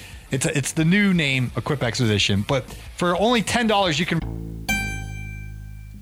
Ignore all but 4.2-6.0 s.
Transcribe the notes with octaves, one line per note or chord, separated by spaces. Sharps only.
A1
G#1 G5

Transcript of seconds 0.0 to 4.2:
It's a, it's the new name Equip Exposition, but for only ten dollars you can